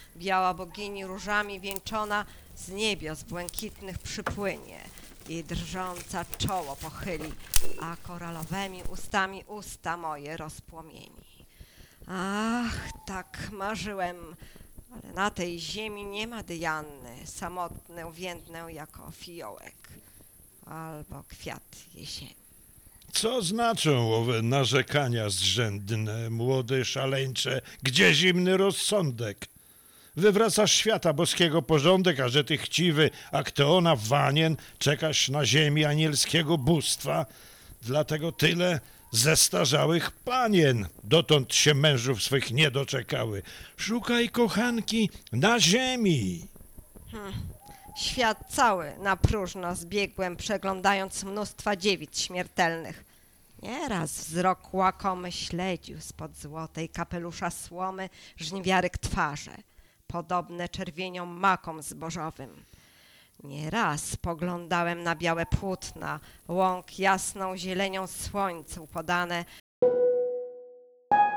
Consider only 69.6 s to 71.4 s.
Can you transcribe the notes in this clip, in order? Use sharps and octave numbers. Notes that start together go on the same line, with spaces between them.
B4
G#5